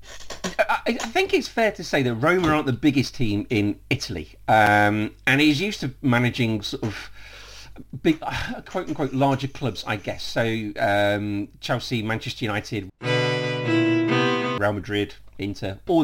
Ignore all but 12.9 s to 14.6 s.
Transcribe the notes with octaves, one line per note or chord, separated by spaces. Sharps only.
B2 D3 B4
A#2 E4
C3 B3